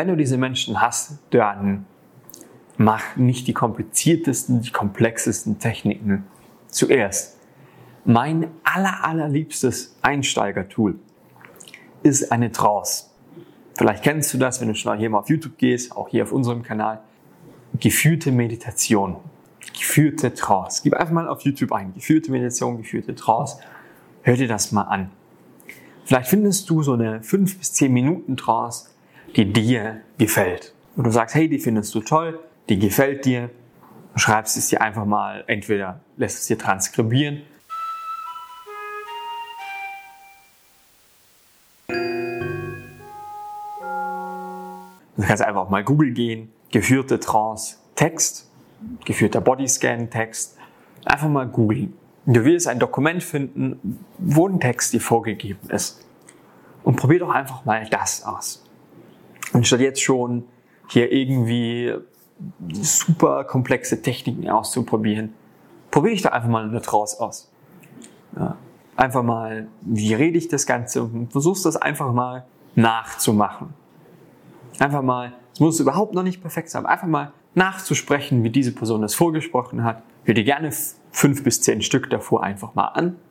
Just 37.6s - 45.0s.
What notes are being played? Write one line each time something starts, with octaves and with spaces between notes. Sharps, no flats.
E6
B5
B5
G#4
A#5
G5
B2 F4 F5 G#6 D#7
G1 F#4 G6
G#4
F#3 C5 G#5 F6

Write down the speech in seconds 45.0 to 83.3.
du kannst einfach mal Google gehen, geführte Trance, Text, geführter Bodyscan, Text, einfach mal googeln. Du wirst ein Dokument finden, wo ein Text dir vorgegeben ist. Und probier doch einfach mal das aus. Und statt jetzt schon hier irgendwie super komplexe Techniken auszuprobieren, probiere ich da einfach mal eine Trance aus. Ja. Einfach mal, wie rede ich das Ganze und versuchst das einfach mal nachzumachen. Einfach mal, es muss überhaupt noch nicht perfekt sein, einfach mal nachzusprechen, wie diese Person das vorgesprochen hat. Hör dir gerne fünf bis zehn Stück davor einfach mal an,